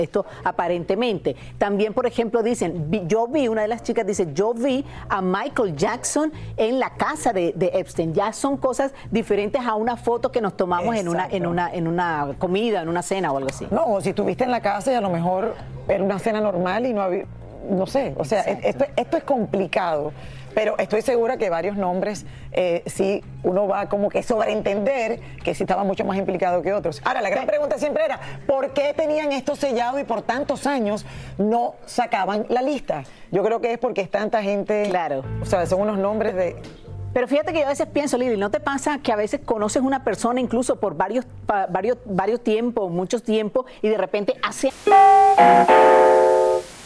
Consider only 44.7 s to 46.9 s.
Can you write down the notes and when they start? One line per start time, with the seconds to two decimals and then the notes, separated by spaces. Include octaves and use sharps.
44.87 G#4 G5
45.38 E2 F#3 B4 F5 G#5
45.68 F#4 A4 C5 D#5 F#5 A5